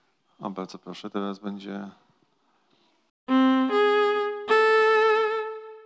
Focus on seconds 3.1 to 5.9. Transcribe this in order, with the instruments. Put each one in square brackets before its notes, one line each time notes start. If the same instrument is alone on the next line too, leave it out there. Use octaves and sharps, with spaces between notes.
[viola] C4
G#4
A4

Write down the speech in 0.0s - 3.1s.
O, bardzo proszę. Teraz będzie